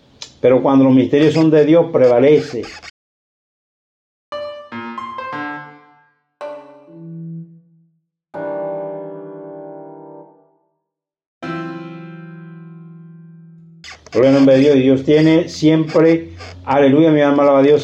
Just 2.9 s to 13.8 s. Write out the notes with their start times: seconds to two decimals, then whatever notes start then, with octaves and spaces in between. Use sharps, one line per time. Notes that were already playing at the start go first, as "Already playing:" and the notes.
4.32 D5
4.72 A#2
4.98 C6
5.18 C5
5.32 D3
6.41 C#3 D4
6.87 E3
8.34 D#3 E3 G3 D4
11.42 E3 F#3 C4 E4 F4